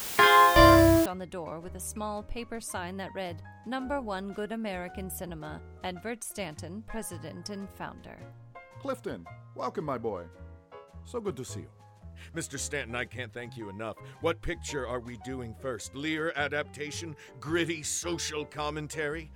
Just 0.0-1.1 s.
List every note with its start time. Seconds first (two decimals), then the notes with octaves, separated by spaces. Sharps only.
0.19 F4 G#4 C5
0.56 G1 C2 E4 D5